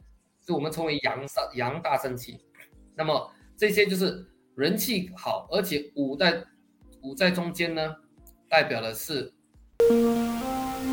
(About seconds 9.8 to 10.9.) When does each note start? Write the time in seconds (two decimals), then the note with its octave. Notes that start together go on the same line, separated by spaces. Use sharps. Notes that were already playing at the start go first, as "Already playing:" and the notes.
Already playing: A#4
9.90 A#3
10.16 A#3
10.41 C4